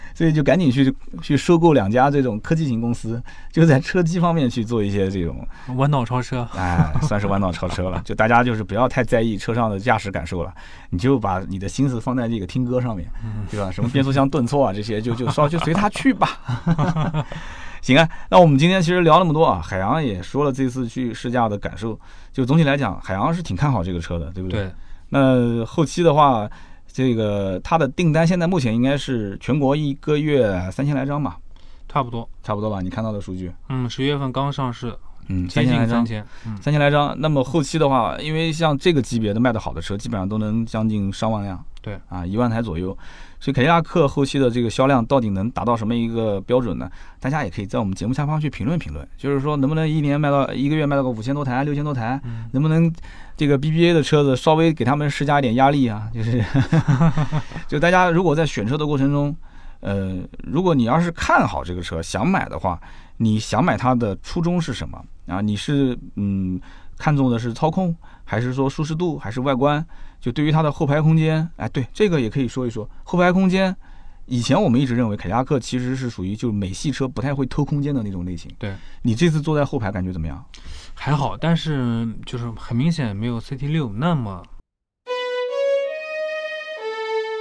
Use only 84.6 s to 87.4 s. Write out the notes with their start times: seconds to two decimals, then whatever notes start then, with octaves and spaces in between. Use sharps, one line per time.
85.08 B4
85.51 C#5
85.88 D#5
86.81 A4